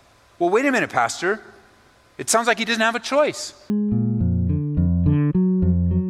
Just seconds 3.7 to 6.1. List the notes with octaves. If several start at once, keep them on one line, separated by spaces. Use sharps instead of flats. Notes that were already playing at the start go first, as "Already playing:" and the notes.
Already playing: G#3
A#2
F2
D3
F2
D3
F#3
F2
F#3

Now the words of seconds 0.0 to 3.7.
well, wait a minute, Pastor. It sounds like he doesn't have a choice.